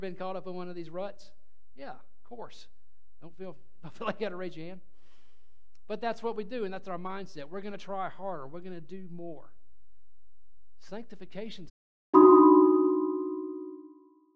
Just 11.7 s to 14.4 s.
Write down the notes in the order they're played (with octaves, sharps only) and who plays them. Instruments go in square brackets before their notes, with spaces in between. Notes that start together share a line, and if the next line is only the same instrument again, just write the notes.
[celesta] D4 D#4 F#4 B5 C6 D#6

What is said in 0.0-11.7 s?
been caught up in one of these ruts? Yeah, of course. Don't feel don't feel like you got to raise your hand. But that's what we do, and that's our mindset. We're going to try harder. We're going to do more. Sanctification's